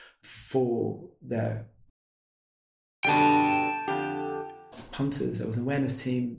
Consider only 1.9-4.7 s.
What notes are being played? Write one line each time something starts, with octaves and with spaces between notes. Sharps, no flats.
B2 D3 G3 G5 A5
F2 D3 G4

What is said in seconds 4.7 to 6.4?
punters. There was an awareness team.